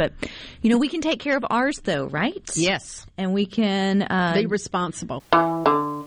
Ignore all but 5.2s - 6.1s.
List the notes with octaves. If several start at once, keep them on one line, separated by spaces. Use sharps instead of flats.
E3
D3